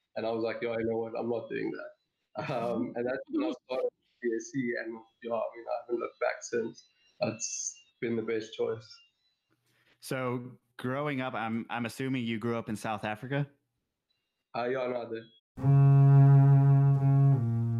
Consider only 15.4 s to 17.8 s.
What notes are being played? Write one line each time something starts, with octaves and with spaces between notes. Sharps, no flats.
C#3
C#3
A#2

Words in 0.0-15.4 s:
And I was like, yo, you know what? I'm not doing that. Um, and that's when I started BSc. And yeah, I mean, I haven't looked back since. That's been the best choice. So growing up, I'm I'm assuming you grew up in South Africa. Uh, yeah, no, I did.